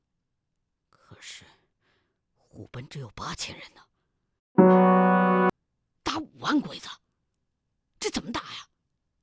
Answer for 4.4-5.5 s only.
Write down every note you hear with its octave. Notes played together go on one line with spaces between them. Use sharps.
F#3 G3 B3 F#4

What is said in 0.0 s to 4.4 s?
可是，虎贲只有八千人呢，